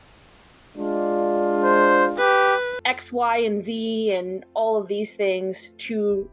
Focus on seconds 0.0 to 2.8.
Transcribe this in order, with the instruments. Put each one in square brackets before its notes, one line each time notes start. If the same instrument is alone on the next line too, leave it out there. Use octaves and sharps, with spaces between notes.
[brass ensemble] G#3 D4 F4
[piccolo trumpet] C5
[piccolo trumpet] G4 [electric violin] B4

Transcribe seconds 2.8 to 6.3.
X, Y, and Z and all of these things to